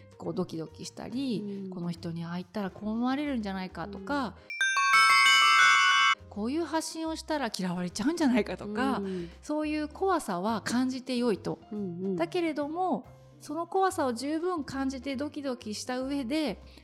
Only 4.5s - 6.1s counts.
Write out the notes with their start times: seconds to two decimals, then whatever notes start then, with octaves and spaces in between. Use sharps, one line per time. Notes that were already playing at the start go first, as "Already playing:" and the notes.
Already playing: D7
4.61 G6
4.77 C#6
4.93 E6 C#7
5.10 C#6 C7
5.25 G6 F#7
5.42 D6
5.59 F#6
5.75 D6
5.91 F#6